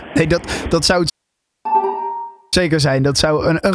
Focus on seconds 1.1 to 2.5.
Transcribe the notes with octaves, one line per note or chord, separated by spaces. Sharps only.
A5
G4
A#5